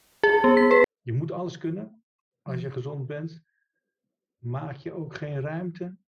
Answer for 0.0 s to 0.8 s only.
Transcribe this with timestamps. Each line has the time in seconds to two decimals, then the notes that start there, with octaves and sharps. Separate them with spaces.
0.23 G#4
0.44 B3
0.57 B6
0.71 B4